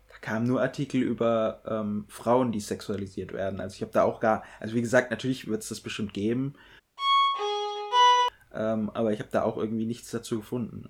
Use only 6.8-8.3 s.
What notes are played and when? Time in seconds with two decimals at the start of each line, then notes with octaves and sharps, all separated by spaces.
6.99 C#6
7.36 G#4
7.92 B4